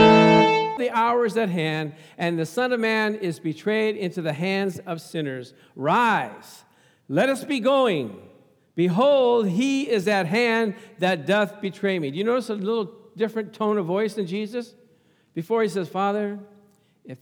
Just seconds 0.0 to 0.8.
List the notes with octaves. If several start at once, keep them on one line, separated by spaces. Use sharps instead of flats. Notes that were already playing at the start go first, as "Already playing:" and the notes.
Already playing: E3 A3 D#4 A4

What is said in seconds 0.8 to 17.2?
the hour is at hand, and the Son of Man is betrayed into the hands of sinners. Rise, let us be going. Behold, he is at hand that doth betray me. Do you notice a little different tone of voice in Jesus? Before he says, Father, if